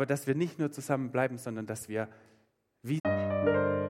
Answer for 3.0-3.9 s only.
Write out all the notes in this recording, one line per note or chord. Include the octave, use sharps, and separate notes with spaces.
G2 D#5
D5
D3 A#4
C5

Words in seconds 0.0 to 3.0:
dass wir nicht nur zusammen bleiben, sondern dass wir wie